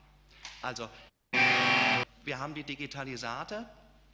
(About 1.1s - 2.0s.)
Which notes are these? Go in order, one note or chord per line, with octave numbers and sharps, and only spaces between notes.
B2 G4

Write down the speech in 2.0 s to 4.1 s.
wir haben die Digitalisate,